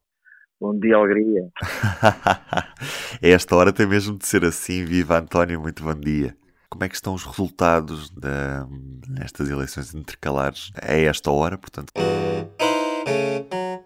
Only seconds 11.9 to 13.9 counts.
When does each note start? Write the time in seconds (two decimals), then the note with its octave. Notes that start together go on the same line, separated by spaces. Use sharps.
11.96 E2 G2 F#4
12.60 D#4 E4 B4 C5 F5
13.06 C#3 A3 C#4
13.52 F#3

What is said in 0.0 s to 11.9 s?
Bom dia, alegria. esta hora tem mesmo de ser assim. Viva António, muito bom dia. Como é que estão os resultados da, nestas eleições intercalares a esta hora? Portanto,